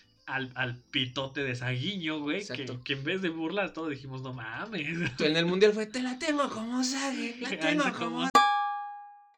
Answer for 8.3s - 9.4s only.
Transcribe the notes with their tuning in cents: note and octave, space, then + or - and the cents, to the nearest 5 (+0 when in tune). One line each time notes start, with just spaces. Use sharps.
G#5 -20 D6 +0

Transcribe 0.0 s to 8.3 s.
Al, al pitote de Saguiño, güey, que, que en vez de burlas todos dijimos, no mames. En el mundial fue, te la tengo como Sage, la tengo como, como.